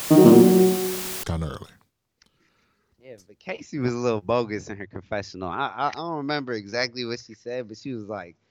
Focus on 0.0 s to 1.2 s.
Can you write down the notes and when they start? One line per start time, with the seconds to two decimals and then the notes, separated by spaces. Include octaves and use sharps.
0.10 D#3
0.17 F#3
0.25 A#2
0.32 F#3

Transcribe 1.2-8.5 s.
kind of early. Yeah, but Kaycee was a little bogus in her confessional. I, I I don't remember exactly what she said, but she was like,